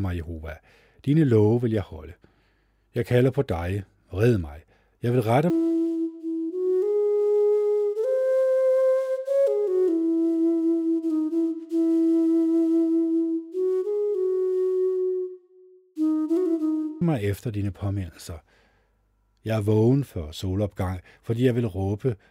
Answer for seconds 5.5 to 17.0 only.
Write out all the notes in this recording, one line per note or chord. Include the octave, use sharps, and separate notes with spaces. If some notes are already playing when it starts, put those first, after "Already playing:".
Already playing: E4
E4
F#4
G#4
A4
C5
C#5
G#4
F#4
E4
E4
D#4
E4
E4
F#4
G#4
F#4
D#4
E4
F#4
E4
D#4